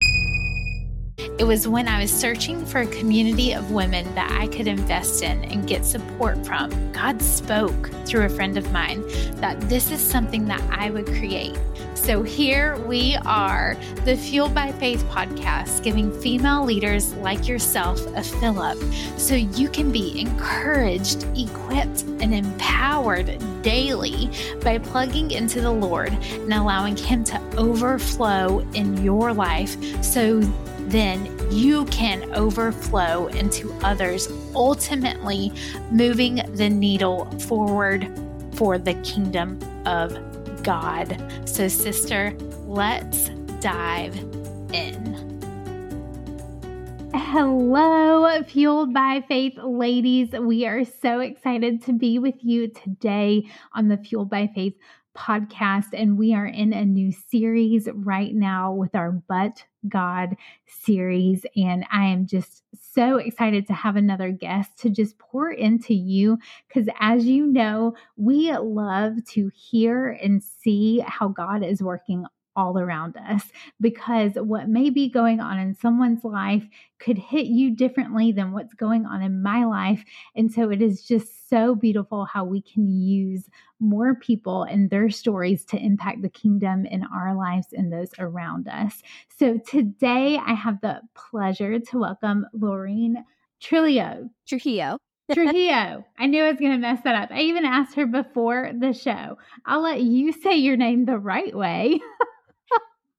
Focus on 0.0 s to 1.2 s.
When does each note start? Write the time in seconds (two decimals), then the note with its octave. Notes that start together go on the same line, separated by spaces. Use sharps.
0.02 F1 A#1 D#7